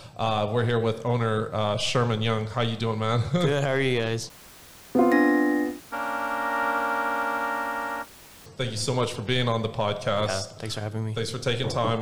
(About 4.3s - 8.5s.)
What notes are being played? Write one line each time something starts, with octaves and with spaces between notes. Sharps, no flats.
B3 C4 F4
D4 A#6
A#3 C#4 D4 A#4